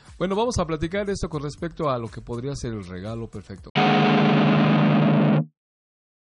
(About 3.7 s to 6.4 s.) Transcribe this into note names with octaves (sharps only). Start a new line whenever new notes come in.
D3 D#3 G#3 A#3 F#5